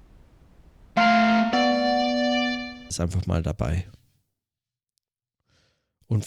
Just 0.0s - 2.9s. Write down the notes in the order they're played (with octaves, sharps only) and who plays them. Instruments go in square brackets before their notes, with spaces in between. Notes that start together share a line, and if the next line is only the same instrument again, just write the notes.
[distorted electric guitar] A3 A#5 [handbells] F5 C6 F6
[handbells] B3 [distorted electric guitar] D5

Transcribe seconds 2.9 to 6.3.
es einfach mal dabei. Und